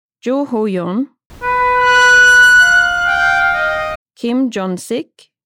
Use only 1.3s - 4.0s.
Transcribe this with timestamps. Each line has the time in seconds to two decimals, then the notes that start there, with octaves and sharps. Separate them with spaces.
1.43 B4
1.75 F#6
2.61 F5
3.07 G5
3.54 D#5